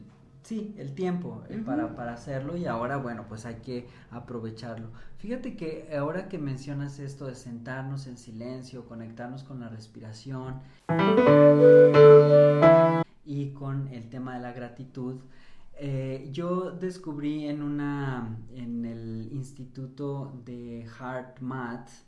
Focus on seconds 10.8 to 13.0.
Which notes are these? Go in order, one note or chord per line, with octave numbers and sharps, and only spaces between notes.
E3
G3
A3
B3
D3 D4 D5
B4
D3 D4 A4
D5
E3 E4 E5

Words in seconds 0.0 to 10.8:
sí, el tiempo eh, para, para hacerlo y ahora, bueno, pues hay que aprovecharlo. Fíjate que ahora que mencionas esto de sentarnos en silencio, conectarnos con la respiración